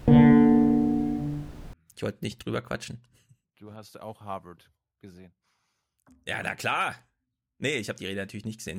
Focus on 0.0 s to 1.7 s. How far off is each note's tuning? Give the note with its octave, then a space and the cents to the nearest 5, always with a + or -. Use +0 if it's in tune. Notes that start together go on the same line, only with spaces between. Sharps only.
D3 +0 A#3 +20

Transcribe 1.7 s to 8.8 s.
Ich wollte nicht drüber quatschen. Du hast auch Harvard gesehen. Ja, na klar. Nee, ich habe die Rede natürlich nicht gesehen.